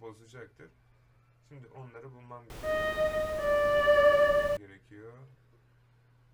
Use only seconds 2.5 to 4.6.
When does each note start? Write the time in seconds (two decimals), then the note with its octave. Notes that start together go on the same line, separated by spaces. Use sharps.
2.66 D#5
3.41 D5